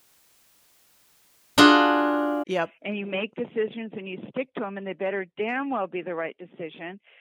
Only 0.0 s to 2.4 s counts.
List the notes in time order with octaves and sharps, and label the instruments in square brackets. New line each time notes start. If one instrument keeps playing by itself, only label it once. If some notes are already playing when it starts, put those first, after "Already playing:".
[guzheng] D4 F4 F#4 G#4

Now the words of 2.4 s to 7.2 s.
yep, and you make decisions and you stick to them and they better damn well be the right decision